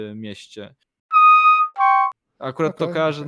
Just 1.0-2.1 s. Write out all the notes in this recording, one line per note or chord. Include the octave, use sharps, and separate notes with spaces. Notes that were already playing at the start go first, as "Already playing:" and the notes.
D#6
G5 C6 C#6